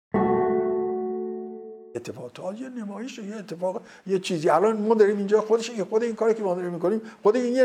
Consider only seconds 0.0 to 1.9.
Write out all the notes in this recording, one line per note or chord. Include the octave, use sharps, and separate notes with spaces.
A3 F#4